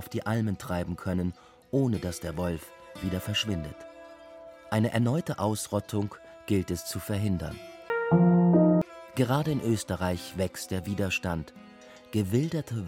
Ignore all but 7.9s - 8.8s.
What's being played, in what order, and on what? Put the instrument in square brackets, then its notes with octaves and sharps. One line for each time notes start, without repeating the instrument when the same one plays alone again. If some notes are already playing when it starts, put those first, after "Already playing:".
Already playing: [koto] A#4
[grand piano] F3
D#4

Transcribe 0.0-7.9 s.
auf die Almen treiben können, ohne dass der Wolf wieder verschwindet. Eine erneute Ausrottung gilt es zu verhindern.